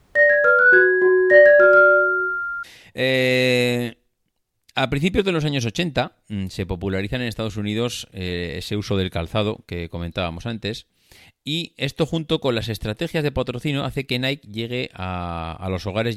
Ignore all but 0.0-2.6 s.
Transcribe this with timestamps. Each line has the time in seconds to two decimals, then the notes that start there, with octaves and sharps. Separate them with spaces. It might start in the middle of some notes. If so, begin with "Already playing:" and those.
0.15 D5 A#6
0.29 G#6
0.44 B4 F6
0.59 F#6
0.72 F#4 G#6
1.02 F#4
1.30 D5 A#6
1.46 G#6
1.59 F#4 F6
1.73 F6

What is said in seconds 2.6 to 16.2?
Eh, a principios de los años 80 mm, se popularizan en Estados Unidos eh, ese uso del calzado que comentábamos antes. Y esto junto con las estrategias de patrocinio hace que Nike llegue a, los hogares